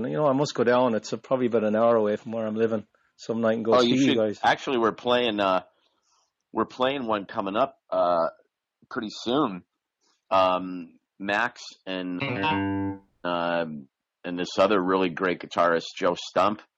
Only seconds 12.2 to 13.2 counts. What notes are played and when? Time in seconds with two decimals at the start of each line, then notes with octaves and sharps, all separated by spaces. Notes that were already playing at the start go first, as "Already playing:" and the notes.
12.21 C#3
12.29 B2
12.36 G2
12.43 D#3
12.51 G2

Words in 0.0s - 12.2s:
you know, I must go down. It's uh, probably about an hour away from where I'm living. Some night and go oh, see you you, guys. Actually, we're playing. Uh, we're playing one coming up uh, pretty soon. Um, Max and